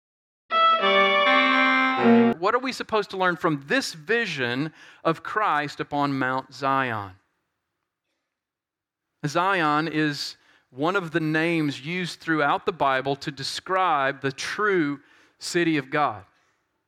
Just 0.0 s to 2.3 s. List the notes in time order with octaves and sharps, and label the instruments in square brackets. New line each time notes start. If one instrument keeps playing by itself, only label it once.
[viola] E5
[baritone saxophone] G3 [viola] D5 C#6
[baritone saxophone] C4
[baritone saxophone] B2 [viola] F#3 A#3